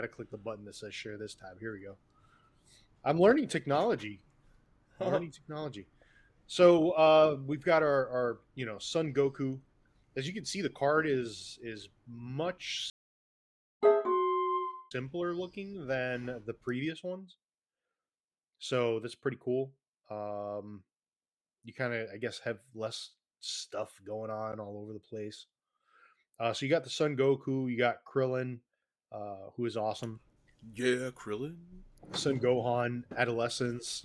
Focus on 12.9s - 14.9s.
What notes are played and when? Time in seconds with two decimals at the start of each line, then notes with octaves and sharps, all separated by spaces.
13.83 G#4 C5 E5 A5
14.05 F#4 C6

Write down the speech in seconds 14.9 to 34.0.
simpler looking than the previous ones. So that's pretty cool. Um, you kind of, I guess, have less stuff going on all over the place. Uh, so you got the Son Goku, you got Krillin, uh, who is awesome. Yeah, Krillin. Son Gohan, Adolescence.